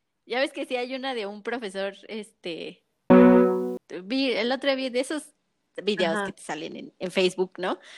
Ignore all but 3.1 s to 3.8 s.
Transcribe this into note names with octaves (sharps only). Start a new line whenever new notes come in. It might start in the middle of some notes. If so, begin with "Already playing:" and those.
Already playing: F#3 B3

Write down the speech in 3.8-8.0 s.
vi, el otro día vi de esos videos que te salen en, Facebook, ¿no?